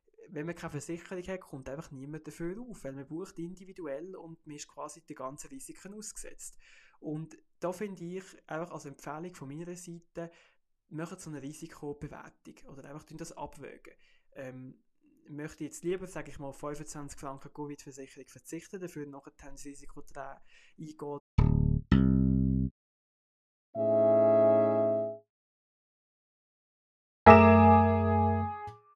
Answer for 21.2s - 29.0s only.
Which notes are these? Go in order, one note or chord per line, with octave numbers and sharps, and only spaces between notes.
D1
C2
A2 C#4 D#4 G#4 E5
F#2 A3 G#4 A#4 E5 A#5 D6 E7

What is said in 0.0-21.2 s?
wenn man keine Versicherung hat, kommt einfach niemand dafür auf, weil man bucht individuell und man ist quasi den ganzen Risiken ausgesetzt. Und da finde ich einfach als Empfehlung von meiner Seite, machen so eine Risikobewertung oder einfach das abwägen. Ähm, möchte jetzt lieber, sage ich mal, 25 Franken Covid-Versicherung verzichten, dafür nachher das Risiko eingehen,